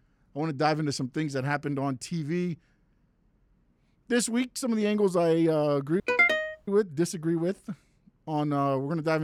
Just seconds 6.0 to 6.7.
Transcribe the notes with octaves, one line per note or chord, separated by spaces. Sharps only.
B4
F5
D#5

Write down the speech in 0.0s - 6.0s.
I want to dive into some things that happened on TV this week. Some of the angles I uh, agree